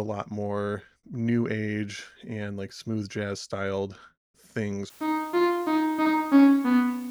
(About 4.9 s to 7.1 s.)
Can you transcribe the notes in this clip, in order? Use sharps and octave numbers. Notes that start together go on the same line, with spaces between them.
D#4
F4
D#4
D#4
C#4
B3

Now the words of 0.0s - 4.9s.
lot more new age and like smooth jazz styled things